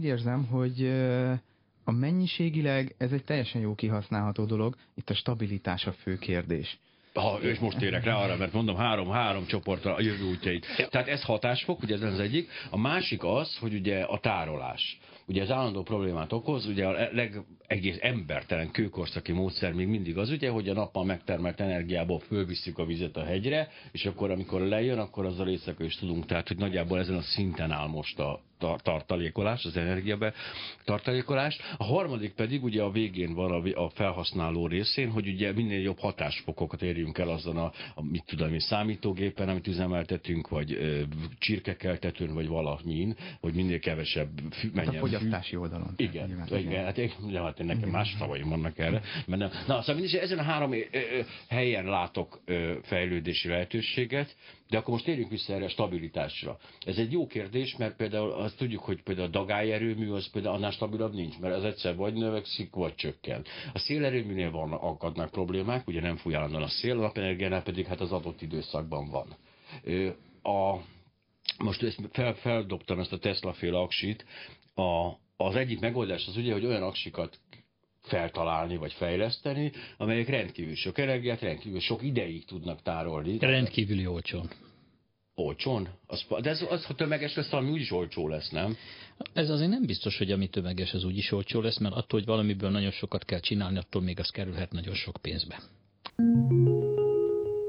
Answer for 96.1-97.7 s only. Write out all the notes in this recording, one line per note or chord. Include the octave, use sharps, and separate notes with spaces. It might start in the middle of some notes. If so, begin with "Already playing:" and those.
A#3
C3
F4
G#4
G#4
G#4
F4
G#4
G#4